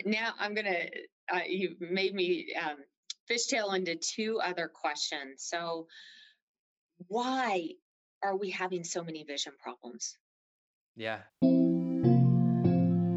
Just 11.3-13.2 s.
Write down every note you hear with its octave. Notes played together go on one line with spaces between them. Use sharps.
F3 C4 E4
C3 F3 A#3 F4
A2 F3 C4 F4